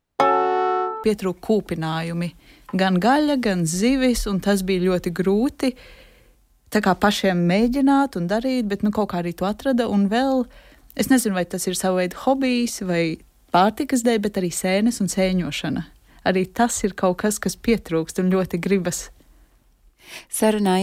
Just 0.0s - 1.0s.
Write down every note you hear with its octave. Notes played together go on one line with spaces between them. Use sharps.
C#4 F#4 A4